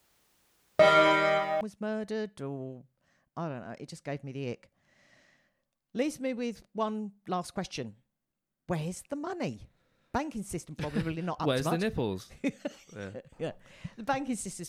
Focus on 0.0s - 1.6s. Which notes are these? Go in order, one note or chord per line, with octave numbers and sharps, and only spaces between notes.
D#3 G3 D#5